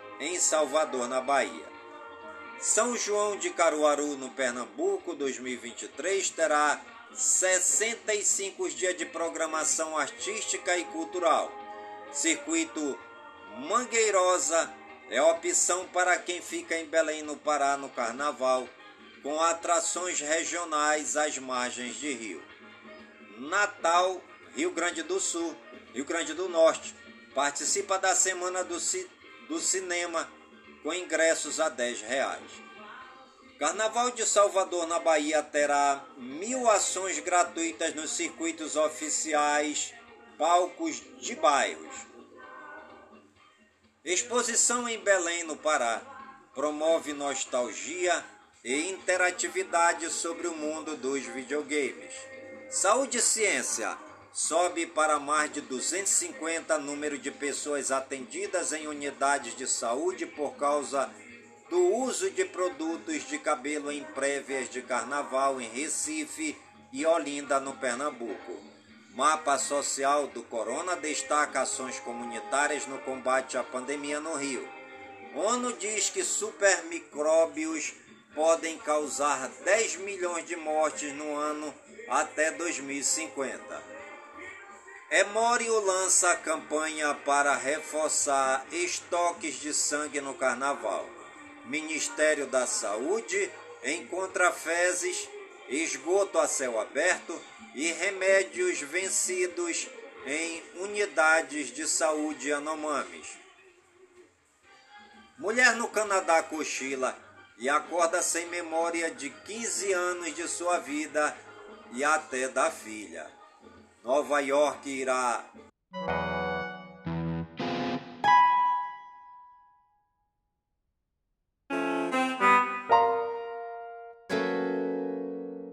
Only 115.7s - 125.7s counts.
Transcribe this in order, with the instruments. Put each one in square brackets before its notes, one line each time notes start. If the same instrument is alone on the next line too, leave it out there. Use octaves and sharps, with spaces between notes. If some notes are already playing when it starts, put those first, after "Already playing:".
[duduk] E3 [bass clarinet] F#3 [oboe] B5
[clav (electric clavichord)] E2 B2 D#5 [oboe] F#5
[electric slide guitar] E2
B3 C4 F4 G#4
[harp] G#5 B5
[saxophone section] F3 A3 C#4
C4
[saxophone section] G3 [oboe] B3
[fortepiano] A#4 D5 F5 A#5 C6
[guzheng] F#3 A3 A#3 C#4 B4 C#5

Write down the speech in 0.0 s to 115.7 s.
em Salvador, na Bahia. São João de Caruaru, no Pernambuco, 2023, terá 65 dias de programação artística e cultural. Circuito Mangueirosa é opção para quem fica em Belém, no Pará, no Carnaval, com atrações regionais às margens de rio. Natal, Rio Grande do Sul, Rio Grande do Norte, participa da Semana do, Ci do Cinema com ingressos a 10 reais. Carnaval de Salvador na Bahia terá mil ações gratuitas nos circuitos oficiais, palcos de bairros. Exposição em Belém, no Pará, promove nostalgia e interatividade sobre o mundo dos videogames. Saúde e ciência. Sobe para mais de 250 número de pessoas atendidas em unidades de saúde por causa do uso de produtos de cabelo em prévias de carnaval em Recife e Olinda, no Pernambuco. Mapa Social do Corona destaca ações comunitárias no combate à pandemia no Rio. ONU diz que supermicróbios podem causar 10 milhões de mortes no ano até 2050. Emorio lança campanha para reforçar estoques de sangue no carnaval. Ministério da Saúde encontra fezes, esgoto a céu aberto e remédios vencidos em unidades de saúde Anomames. Mulher no Canadá cochila e acorda sem memória de 15 anos de sua vida e até da filha. Nova York irá